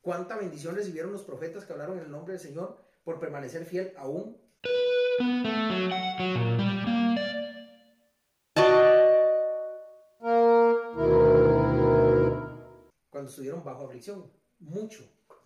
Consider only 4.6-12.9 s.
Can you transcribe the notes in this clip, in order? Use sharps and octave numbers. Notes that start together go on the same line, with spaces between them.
B4
B3
A3
F#3
F#5
F#3
A#2
G3
A#3
D5
F#4 D5 D#5 A5
A#3 A#4
D2 B2 D#3 E4 A#4